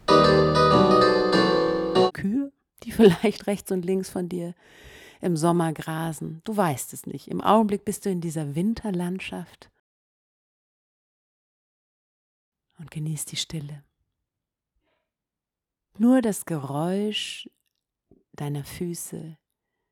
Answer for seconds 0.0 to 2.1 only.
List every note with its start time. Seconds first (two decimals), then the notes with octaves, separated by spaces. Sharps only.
0.08 D#2 D#3 G3 B4 D#5
0.24 A4 C5
0.55 B4 D#5
0.71 B1 B2 G3
0.91 D#5
1.01 A4 C5
1.33 F#2 E3 A3 A4 C5
1.95 B2 F#3 A3